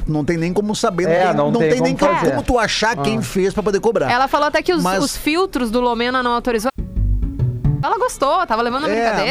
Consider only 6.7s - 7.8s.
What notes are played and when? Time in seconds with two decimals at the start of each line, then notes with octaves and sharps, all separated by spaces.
6.78 F#3
6.96 G1
7.22 C#4
7.39 B2
7.64 D3